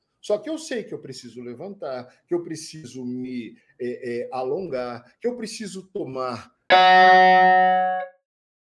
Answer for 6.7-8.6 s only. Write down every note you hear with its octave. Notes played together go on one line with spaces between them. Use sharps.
C#5 F#5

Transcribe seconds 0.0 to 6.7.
Só que eu sei que eu preciso levantar, que eu preciso me é, é, alongar, que eu preciso tomar